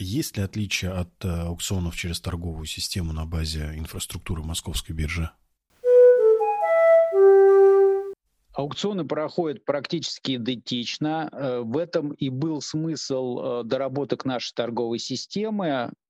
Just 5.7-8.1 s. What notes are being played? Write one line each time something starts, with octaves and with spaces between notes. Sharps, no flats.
B4
A4
G#5
E5
G4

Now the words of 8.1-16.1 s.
Аукционы проходят практически идентично. Э, в этом и был смысл э, доработок нашей торговой системы.